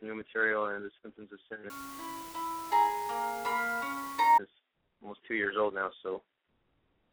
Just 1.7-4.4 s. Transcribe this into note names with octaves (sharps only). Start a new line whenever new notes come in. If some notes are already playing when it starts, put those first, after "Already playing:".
Already playing: C#4
E4
E4
G#4 A#5
A#3
A#3 B5
C#4
D#4 A#5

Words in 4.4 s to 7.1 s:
is almost two years old now, so